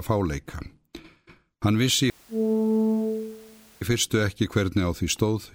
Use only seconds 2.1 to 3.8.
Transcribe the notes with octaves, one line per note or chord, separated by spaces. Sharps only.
A3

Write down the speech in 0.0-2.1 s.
fáleika. Hann vissi